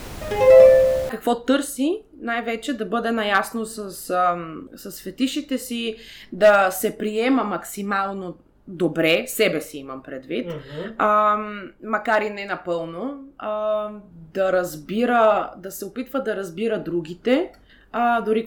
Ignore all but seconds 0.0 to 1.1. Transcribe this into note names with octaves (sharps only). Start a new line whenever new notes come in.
D#5
G#4
C5
E5
D5